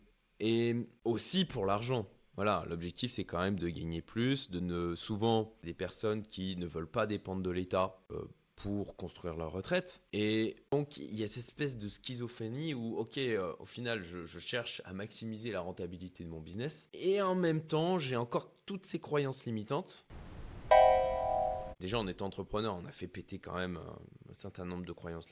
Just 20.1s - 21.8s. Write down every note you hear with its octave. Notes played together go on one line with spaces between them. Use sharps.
C5 D#5 E5 F#5 G5 B5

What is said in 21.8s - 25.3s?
Déjà en étant entrepreneur, on a fait péter quand même un, certain nombre de croyances